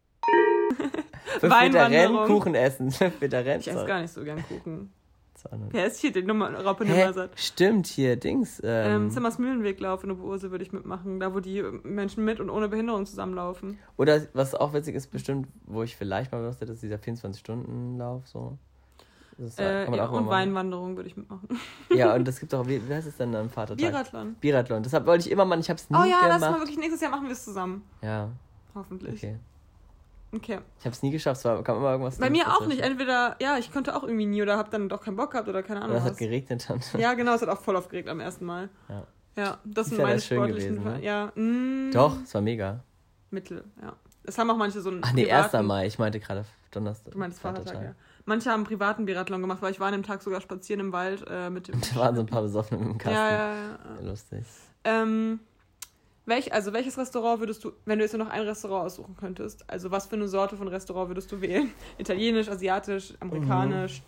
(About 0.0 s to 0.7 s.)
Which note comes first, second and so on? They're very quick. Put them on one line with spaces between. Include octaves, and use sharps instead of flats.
A#5 G#4 F4 A4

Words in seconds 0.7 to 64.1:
Fünf Meter Weinwanderung. Rennen, Kuchen essen. Fünf Meter Rennen. Ich esse gar nicht so gern Kuchen. Sorry. Wer ist hier? Die Nummer, Raupe? Nummer Stimmt, hier, Dings. Ähm, Ähm, Zimmers Mühlenweglauf in Oberose würde ich mitmachen. Da, wo die Menschen mit und ohne Behinderung zusammenlaufen. oder was auch witzig ist, bestimmt, wo ich vielleicht mal hätte, ist dieser 24-Stunden-Lauf. So. Das Äh, ja, auch mal und. Weinwanderung würde ich mitmachen. Ja, und das gibt auch, wie, wie heißt es denn am Vatertag? Biathlon. Biathlon. Deshalb wollte ich immer mal, ich habe es nie Oh ja, lass gemacht. mal wirklich nächstes Jahr machen wir es zusammen. ja, Hoffentlich. okay. Okay. Ich habe es nie geschafft, es war, kam immer irgendwas. Bei mir auch nicht. Entweder, ja, ich konnte auch irgendwie nie oder hab dann doch keinen Bock gehabt oder keine Oder Ahnung es hat was. geregnet dann. Ja, genau, es hat auch voll aufgeregt am ersten Mal. Ja. Ja, das Ist sind ja meine schön sportlichen. gewesen, ne? Ja, mm, Doch, es war mega. Mittel, ja. Es haben auch manche so einen. Ach nee, privaten- 1. Mai, ich meinte gerade Donnerstag. Du meinst Vatertag, ja. Manche haben einen privaten Biathlon gemacht, weil ich war an dem Tag sogar spazieren im Wald äh, mit dem. Da waren so ein paar Besoffene mit dem Kasten. ja, ja, ja. Lustig. Ähm, welch, also welches Restaurant würdest du, wenn du jetzt nur noch ein Restaurant aussuchen könntest, also was für eine Sorte von Restaurant würdest du wählen? Italienisch, asiatisch, amerikanisch, Mhm.